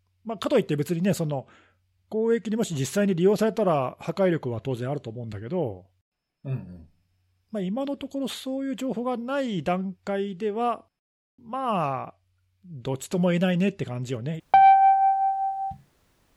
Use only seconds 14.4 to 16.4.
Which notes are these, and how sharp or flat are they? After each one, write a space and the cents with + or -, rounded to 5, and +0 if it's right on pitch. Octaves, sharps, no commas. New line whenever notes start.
G5 -15